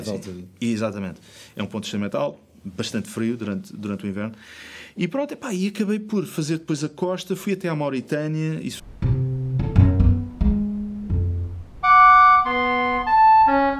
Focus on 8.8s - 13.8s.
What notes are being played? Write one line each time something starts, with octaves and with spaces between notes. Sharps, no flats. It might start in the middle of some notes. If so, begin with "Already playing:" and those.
C3
D3
F#2
B3
G#3
F2
F#5 D6
B3 C6
A5
C#4